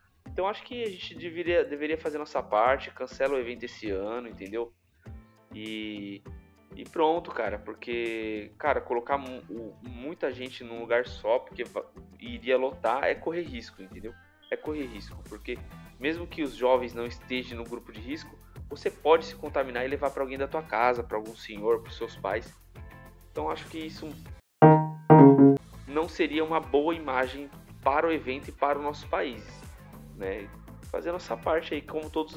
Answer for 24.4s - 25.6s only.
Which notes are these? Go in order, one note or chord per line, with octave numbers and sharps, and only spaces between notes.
D#3
D#3
C#3
C#3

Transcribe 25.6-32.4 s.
não seria uma boa imagem para o evento e para o nosso país, né? Fazer a nossa parte aí, como todos